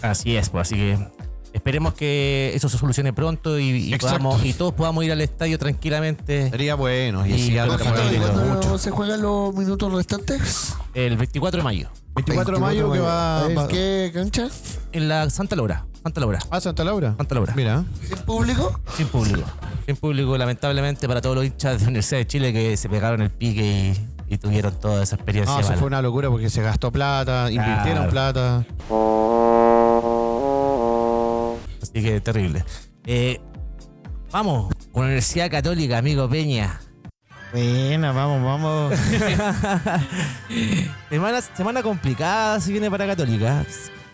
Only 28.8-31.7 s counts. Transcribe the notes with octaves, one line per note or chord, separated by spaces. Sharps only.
A2
A#2
A#2
C#3
A#2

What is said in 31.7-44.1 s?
Así que terrible. Eh, vamos, Universidad Católica, amigo Peña. Buena, vamos, vamos. Semana, semana complicada si viene para Católica.